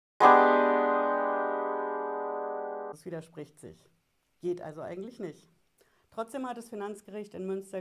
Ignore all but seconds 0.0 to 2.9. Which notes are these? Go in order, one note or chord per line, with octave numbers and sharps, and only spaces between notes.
G#3 B3 D4 G4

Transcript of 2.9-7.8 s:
es widerspricht sich. Geht also eigentlich nicht. Trotzdem hat das Finanzgericht in Münster